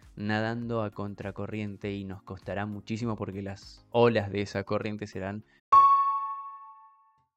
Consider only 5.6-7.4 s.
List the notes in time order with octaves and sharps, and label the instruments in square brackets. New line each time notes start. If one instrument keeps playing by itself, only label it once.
[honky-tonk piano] A5 C#6